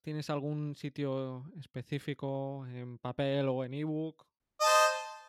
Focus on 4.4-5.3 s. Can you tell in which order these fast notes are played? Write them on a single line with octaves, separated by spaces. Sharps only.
D#5 A5 C5